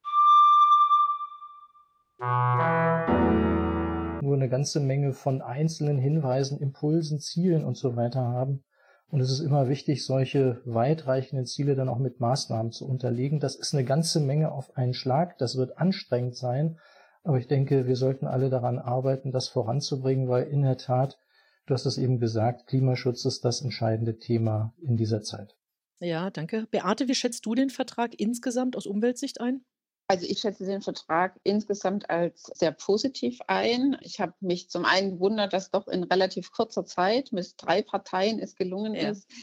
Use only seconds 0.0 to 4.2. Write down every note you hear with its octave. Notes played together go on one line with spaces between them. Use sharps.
D6
B2
E3
E2 A2 E3 F#3 B3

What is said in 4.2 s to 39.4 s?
nur eine ganze Menge von einzelnen Hinweisen, Impulsen, Zielen und so weiter haben. Und es ist immer wichtig, solche weitreichenden Ziele dann auch mit Maßnahmen zu unterlegen. Das ist eine ganze Menge auf einen Schlag. Das wird anstrengend sein. Aber ich denke, wir sollten alle daran arbeiten, das voranzubringen, weil in der Tat, du hast es eben gesagt, Klimaschutz ist das entscheidende Thema in dieser Zeit. Ja, danke. Beate, wie schätzt du den Vertrag insgesamt aus Umweltsicht ein? Also ich schätze den Vertrag insgesamt als sehr positiv ein. Ich habe mich zum einen gewundert, dass doch in relativ kurzer Zeit mit drei Parteien es gelungen ja. ist,